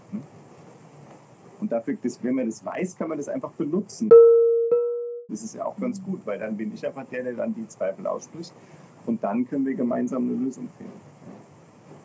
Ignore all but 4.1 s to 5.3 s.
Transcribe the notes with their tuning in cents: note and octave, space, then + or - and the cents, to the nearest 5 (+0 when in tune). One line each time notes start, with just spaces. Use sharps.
A#4 -10
A#4 +40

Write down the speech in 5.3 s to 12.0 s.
Das ist ja auch ganz gut, weil dann bin ich einfach der, der dann die Zweifel ausspricht. Und dann können wir gemeinsam eine Lösung finden.